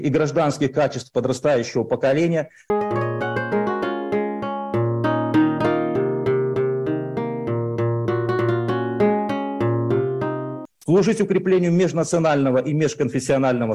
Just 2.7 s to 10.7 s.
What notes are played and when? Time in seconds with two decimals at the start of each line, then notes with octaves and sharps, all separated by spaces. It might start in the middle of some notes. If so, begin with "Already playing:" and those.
Already playing: G#3 G#4
2.81 D#5
2.91 A#2 C#5
3.01 D#5
3.21 C#4 F#5
3.36 C5
3.52 G#3 A#4
3.67 F#4
3.82 C#4 F4
4.12 G#3
4.42 C#4
4.74 A#2
5.04 C#4 D#4
5.34 D#3 D#4
5.60 A#3 D#4 F4
5.95 C3
6.26 C3
6.56 C3
6.86 D#3
7.17 A#3
7.47 A#2
7.78 A#2
8.08 A#2 F#4
8.29 F#4
8.39 A#2
8.49 F4
8.68 C#4 F#4
9.00 G#3
9.29 C#4
9.60 A#2
9.90 C3 F4
10.21 C4 D#4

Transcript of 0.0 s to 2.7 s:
и гражданских качеств подрастающего поколения,